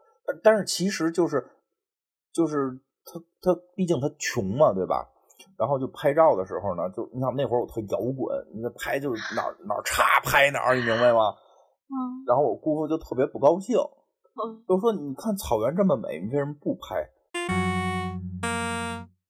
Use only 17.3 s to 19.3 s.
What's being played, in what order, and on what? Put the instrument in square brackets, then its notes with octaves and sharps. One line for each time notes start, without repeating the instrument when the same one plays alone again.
[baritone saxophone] F4
[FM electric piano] F#2 F3 F#3 [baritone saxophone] F#4
[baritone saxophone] A#3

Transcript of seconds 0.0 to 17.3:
但但是其实就是就是他他毕竟他穷嘛，对吧？然后就拍照的时候呢，就你想那会儿我特摇滚，你拍就是哪哪插拍哪儿，你明白吗？嗯。然后我姑父就特别不高兴，嗯，就说你看草原这么美，你为什么不拍？